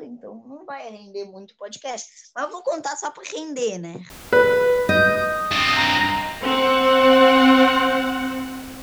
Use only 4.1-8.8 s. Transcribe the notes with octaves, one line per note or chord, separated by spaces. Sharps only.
B4
D#5 G6
D#6
G2 C4
A#5
C4 F#5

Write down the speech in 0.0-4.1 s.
Então não vai render muito podcast. Mas eu vou contar só pra render, né?